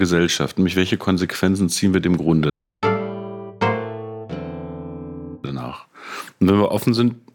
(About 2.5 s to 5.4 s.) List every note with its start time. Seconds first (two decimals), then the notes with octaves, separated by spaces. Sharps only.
2.83 A2 G3 A4 D5 F5
3.61 A2 A3 A#3 F#4 C5
4.29 E2 D3 C4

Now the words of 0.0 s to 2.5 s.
Gesellschaft. Nämlich, welche Konsequenzen ziehen wir dem Grunde